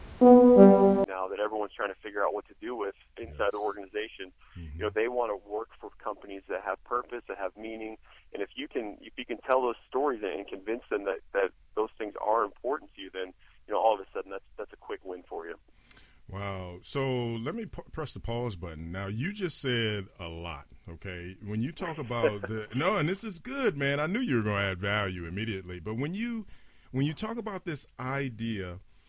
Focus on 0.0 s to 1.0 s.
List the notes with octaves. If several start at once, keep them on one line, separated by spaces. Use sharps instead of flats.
B3
G3